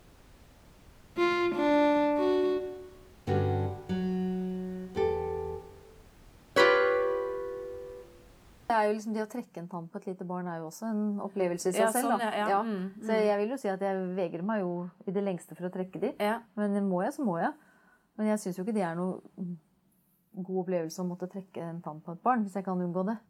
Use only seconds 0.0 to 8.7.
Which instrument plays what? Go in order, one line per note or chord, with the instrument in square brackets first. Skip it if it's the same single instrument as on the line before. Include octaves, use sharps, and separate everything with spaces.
[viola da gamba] F4
D4
F#4
[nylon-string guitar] G2 D3 G3 C#4 F#4
F#3
E2 G4 A4
[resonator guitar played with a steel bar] F4 G4 B4 C#5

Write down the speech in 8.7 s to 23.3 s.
det er jo liksom det å trekke en tann på et lite barn er jo også en opplevelse i seg Ja, selv. sånn, ja, ja. Mm, Så jeg vil jo si at jeg vegrer meg jo i det lengste for å trekke de. Ja. Men må jeg, så må jeg. Men jeg syns jo ikke det er noe god opplevelse å måtte trekke en tann på et barn, hvis jeg kan unngå det.